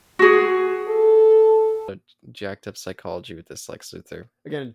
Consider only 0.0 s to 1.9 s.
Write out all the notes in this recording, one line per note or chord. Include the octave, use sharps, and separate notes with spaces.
F#4 G#4
A4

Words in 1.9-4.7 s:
of jacked up psychology with this Lex Luthor. again